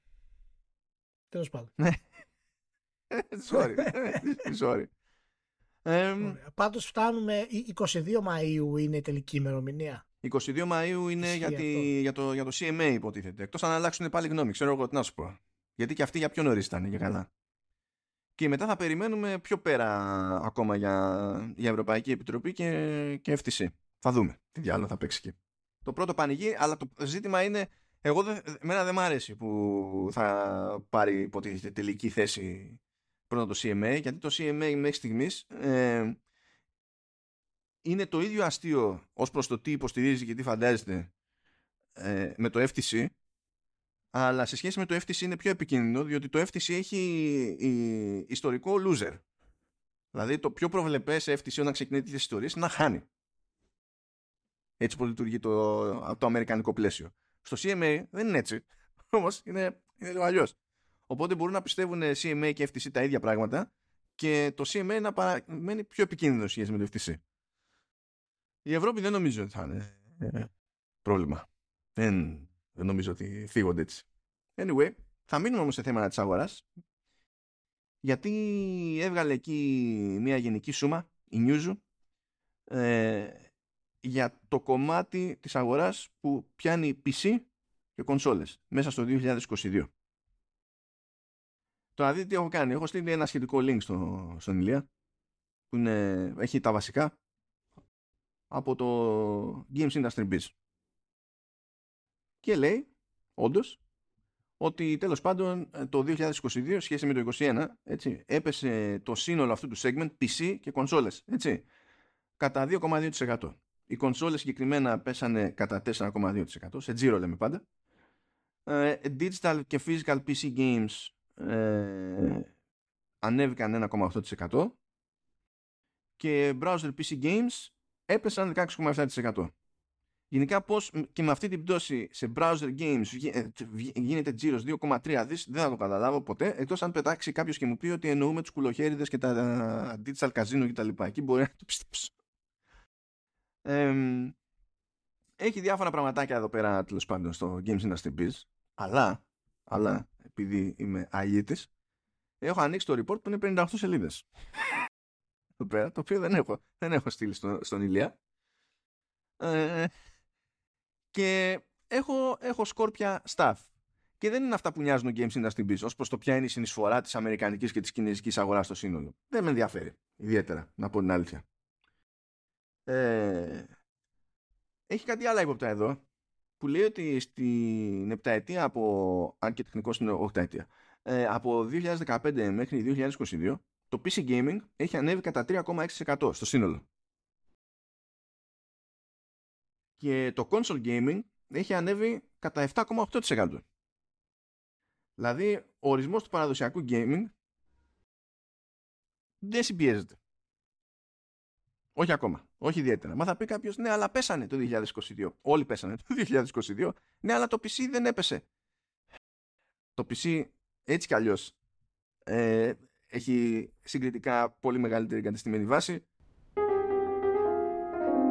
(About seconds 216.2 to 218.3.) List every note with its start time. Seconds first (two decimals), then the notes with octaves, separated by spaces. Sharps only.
216.57 G#4
216.68 G4
216.90 G4
217.06 G4
217.23 G4
217.34 G#4
217.45 F4
217.93 F4
218.00 D#4
218.07 C#4
218.14 C4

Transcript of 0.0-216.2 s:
Τέλος πάντων. Ναι. sorry. sorry. Um, Πάντως φτάνουμε. 22 Μαου είναι η τελική ημερομηνία. 22 Μαΐου είναι για, τη, για, το, για το CMA υποτίθεται. Εκτός αν αλλάξουν πάλι γνώμη. Ξέρω εγώ τι να σου πω. Γιατί και αυτοί για πιο νωρίς ήταν για καλά. Και μετά θα περιμένουμε πιο πέρα ακόμα για, για Ευρωπαϊκή Επιτροπή και, και FTC. Θα δούμε τι διάλογο θα παίξει εκεί. Το πρώτο πανηγύρι, αλλά το ζήτημα είναι εγώ δεν, εμένα δεν μ' αρέσει που θα πάρει υποτίθεται τελική θέση πρώτα το CMA γιατί το CMA μέχρι στιγμής ε, είναι το ίδιο αστείο ως προς το τι υποστηρίζει και τι φαντάζεται ε, με το FTC αλλά σε σχέση με το FTC είναι πιο επικίνδυνο διότι το FTC έχει ιστορικό loser. Δηλαδή το πιο προβλεπές FTC όταν ξεκινάει τις ιστορίες είναι να χάνει. Έτσι που λειτουργεί το, το αμερικανικό πλαίσιο. Στο CMA δεν είναι έτσι. Όμως είναι, είναι λίγο αλλιώς. Οπότε μπορούν να πιστεύουν CMA και FTC τα ίδια πράγματα και το CMA να παραμένει πιο επικίνδυνο σχέση με το FTC. Η Ευρώπη δεν νομίζω ότι θα είναι ε, πρόβλημα. Δεν, δεν νομίζω ότι φύγονται έτσι. Anyway, θα μείνουμε όμως σε θέματα της αγοράς γιατί έβγαλε εκεί μια γενική σούμα, η Newzoo, ε, για το κομμάτι της αγοράς που πιάνει PC και κονσόλες μέσα στο 2022. Τώρα δείτε τι έχω κάνει. Έχω στείλει ένα σχετικό link στο, στον Ηλία που είναι, έχει τα βασικά από το Games Industry Biz. Και λέει, όντως, ότι τέλος πάντων το 2022 σχέση με το 2021 έτσι, έπεσε το σύνολο αυτού του segment PC και κονσόλες έτσι, κατά 2,2%. Οι κονσόλες συγκεκριμένα πέσανε κατά 4,2% σε τζίρο λέμε πάντα. Ε, digital και physical PC games ε, ανέβηκαν 1,8% και browser PC games έπεσαν 16,7%. Γενικά πώς και με αυτή την πτώση σε browser games ε, γίνεται τζίρος 2,3 δις δεν θα το καταλάβω ποτέ εκτός αν πετάξει κάποιος και μου πει ότι εννοούμε τους κουλοχέριδες και τα digital casino και τα λοιπά. Εκεί μπορεί να το πιστέψω. έχει διάφορα πραγματάκια εδώ πέρα τέλος πάντων στο Games Industry Biz αλλά, αλλά επειδή είμαι αγίτης έχω ανοίξει το report που είναι 58 σελίδες πέρα, το οποίο δεν έχω, δεν έχω στείλει στον Ηλία. Ε, και έχω, έχω σκόρπια staff. Και δεν είναι αυτά που νοιάζουν ο Games Industry Biz ως προς το ποια είναι η συνεισφορά της αμερικανικής και της κινέζικης αγοράς στο σύνολο. Δεν με ενδιαφέρει ιδιαίτερα, να πω την αλήθεια. Ε, έχει κάτι άλλο υπόπτα εδώ που λέει ότι στην επταετία από, αν και τεχνικός είναι οχταετία, ε, από 2015 μέχρι 2022 το PC Gaming έχει ανέβει κατά 3,6% στο σύνολο. Και το Console Gaming έχει ανέβει κατά 7,8%. Δηλαδή, ο ορισμός του παραδοσιακού gaming δεν συμπιέζεται. Όχι ακόμα. Όχι ιδιαίτερα. Μα θα πει κάποιος, ναι, αλλά πέσανε το 2022. Όλοι πέσανε το 2022. Ναι, αλλά το PC δεν έπεσε. το PC έτσι κι αλλιώς ε, έχει συγκριτικά πολύ μεγαλύτερη εγκατεστημένη βάση.